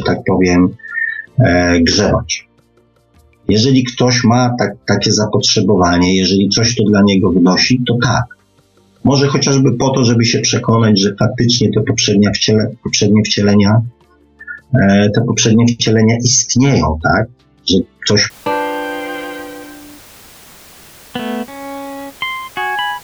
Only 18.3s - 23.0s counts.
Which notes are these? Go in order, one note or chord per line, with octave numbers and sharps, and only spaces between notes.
F3 D4 B4 G5
A3 B3
C#4
C6
F#4 G#5
B5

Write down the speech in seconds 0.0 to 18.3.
tak powiem, e, grzebać. Jeżeli ktoś ma tak, takie zapotrzebowanie, jeżeli coś to dla niego wnosi, to tak. Może chociażby po to, żeby się przekonać, że faktycznie te poprzednie, wciele, poprzednie wcielenia, e, te poprzednie wcielenia istnieją, tak? Że coś